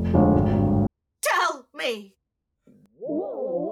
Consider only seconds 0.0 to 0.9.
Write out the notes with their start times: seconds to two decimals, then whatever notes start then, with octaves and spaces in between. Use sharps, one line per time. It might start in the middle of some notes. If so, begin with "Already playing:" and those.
Already playing: F1
0.14 D#2 D3 F3 G#3
0.35 G#1
0.55 G2 D3